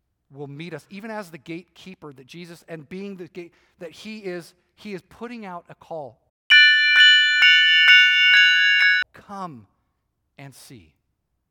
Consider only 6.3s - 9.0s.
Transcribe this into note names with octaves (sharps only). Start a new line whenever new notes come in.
F#6 A6 D7 F#7
F#6 A6 D7 F#7
F#6 C#7 F7
F#6 C#7 F7
G#6 C#7 F7
G#6 C#7 F7